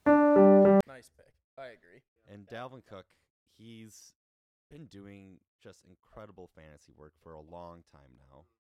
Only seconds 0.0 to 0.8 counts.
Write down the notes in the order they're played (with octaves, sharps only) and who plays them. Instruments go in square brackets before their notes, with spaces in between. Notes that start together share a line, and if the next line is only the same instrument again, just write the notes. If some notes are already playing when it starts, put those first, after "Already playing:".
[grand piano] D4 [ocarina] D5
[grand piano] G3
G3